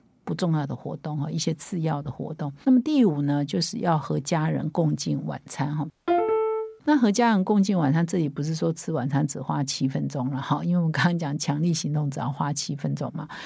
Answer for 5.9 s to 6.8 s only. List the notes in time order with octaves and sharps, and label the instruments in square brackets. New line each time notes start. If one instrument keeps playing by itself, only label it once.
[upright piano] F4
A4
A4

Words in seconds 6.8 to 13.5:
那和家人共进晚餐，这里不是说吃晚餐只花七分钟了哈，因为我们刚刚讲强力行动只要花七分钟嘛，